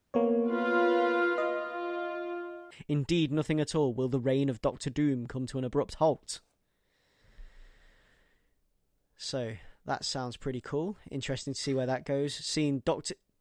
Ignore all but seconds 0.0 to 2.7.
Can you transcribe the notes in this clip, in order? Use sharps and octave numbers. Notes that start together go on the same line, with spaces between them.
A#3 B3 C#5
F4 B4 F5
F4 D#5